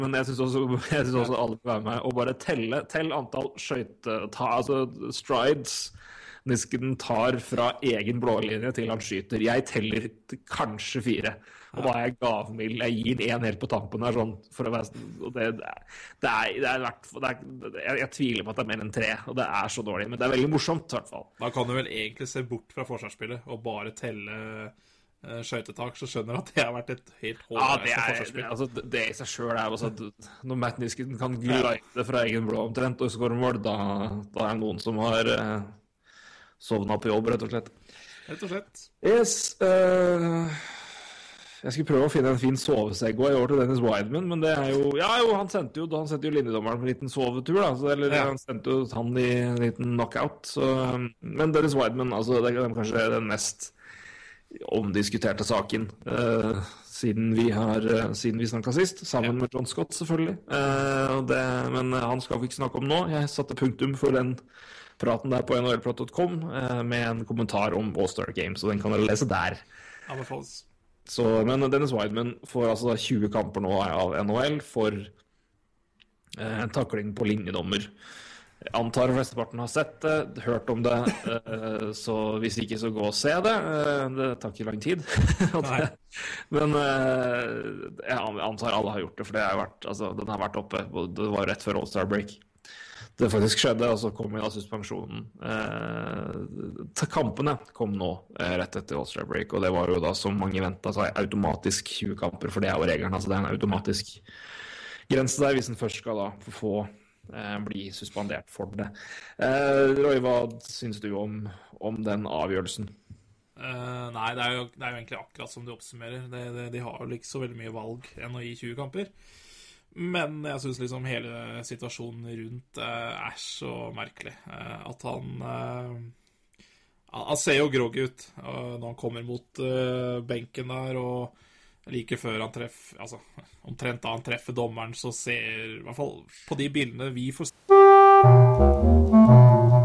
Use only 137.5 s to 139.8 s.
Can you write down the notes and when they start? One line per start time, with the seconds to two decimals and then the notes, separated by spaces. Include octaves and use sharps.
137.71 G4
138.23 B2
138.58 C#2
138.77 D#2
139.10 A3
139.27 B2
139.51 A#2
139.70 B2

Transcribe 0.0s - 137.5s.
Men jeg syns også, jeg synes også alle bør være med og bare telle, tell antall skøyte... Altså strides Nisken tar fra egen blålinje til han skyter. Jeg teller kanskje fire. Og da er jeg gavmild. Jeg gir én helt på tampen her, sånn for å være og det, det, er, det, er, det er det jeg, jeg tviler på at det er mer enn tre, og det er så dårlig. Men det er veldig morsomt, i hvert fall. Da kan du vel egentlig se bort fra forsvarsspillet og bare telle uh, skøytetak, så skjønner du at det har vært et helt Ja, hårreisende er, forsvarsspill. altså, det- i seg sjøl er altså at Når Matt Nisken kan glide fra egen blå omtrent og skåre mål, da, da er det noen som har uh, sovna på jobb, rett og slett. Rett og slett. Yes. Uh, jeg skulle prøve å finne en fin sovesegg i år til Dennis Wideman, men det er jo Ja, jo, han sendte jo, han sendte jo linjedommeren på en liten sovetur, da. Så, eller Ja. han sendte jo han i en liten knockout. Så, men Dennis Wideman, altså, det er kanskje den mest omdiskuterte saken eh, siden vi har uh, siden vi snakka sist, sammen med John Scott, selvfølgelig. Eh, det, men han skal vi ikke snakke om nå. Jeg satte punktum for den praten der på nhlprat.com uh, med en kommentar om All-Star Games, og den kan dere lese der. Anbefales. Så, men Dennis Wideman får altså 20 kamper nå av NHL for eh, en takling på linjedommer. Jeg antar flesteparten har sett det, hørt om det, eh, så hvis ikke, så gå og se det. Eh, Det tar ikke lang tid. Men eh, jeg antar alle har gjort det, for det har vært, altså, den har vært oppe. Det var rett før All-Star break. Det faktisk skjedde, og så kom jo da suspensjonen. Eh, kampene kom nå eh, rett etter All-Star break, og det var jo da som mange venta automatisk 20 kamper, for det er jo regelen. altså Det er en automatisk grense der hvis en først skal da få eh, bli suspendert for det. Eh, Roy, hva syns du om, om den avgjørelsen? Uh, nei, det er, jo, det er jo egentlig akkurat som du oppsummerer. Det, det, de har jo ikke så veldig mye valg enn å gi 20 kamper. Men jeg syns liksom hele situasjonen rundt eh, er så merkelig. Eh, at han eh, Han ser jo groggy ut når han kommer mot benken der, og like før han treffer Altså, omtrent da han treffer dommeren, så ser I hvert fall på de bildene vi får